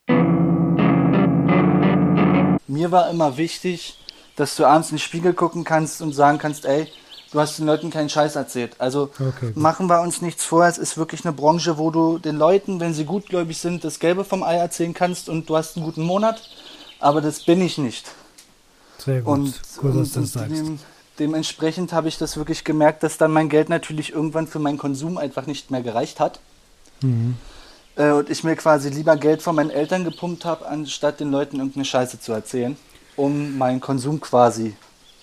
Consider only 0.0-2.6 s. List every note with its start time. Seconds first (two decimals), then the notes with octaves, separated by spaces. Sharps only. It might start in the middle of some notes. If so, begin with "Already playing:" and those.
0.09 F2 C#3 E3 B3
0.79 F2 C#3 E3 G#3
1.13 G3
1.48 F#2 D3 F3 F#3
1.83 G3
2.17 F#2 D3 F3 G#3
2.34 C#4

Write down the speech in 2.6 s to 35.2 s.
Mir war immer wichtig, dass du abends in den Spiegel gucken kannst und sagen kannst, ey, du hast den Leuten keinen Scheiß erzählt. Also okay, machen wir uns nichts vor, es ist wirklich eine Branche, wo du den Leuten, wenn sie gutgläubig sind, das Gelbe vom Ei erzählen kannst und du hast einen guten Monat, aber das bin ich nicht. Sehr gut, und, cool, das sagst. Dem, dementsprechend habe ich das wirklich gemerkt, dass dann mein Geld natürlich irgendwann für meinen Konsum einfach nicht mehr gereicht hat. Mhm. Äh, und ich mir quasi lieber Geld von meinen Eltern gepumpt habe, anstatt den Leuten irgendeine Scheiße zu erzählen, um meinen Konsum quasi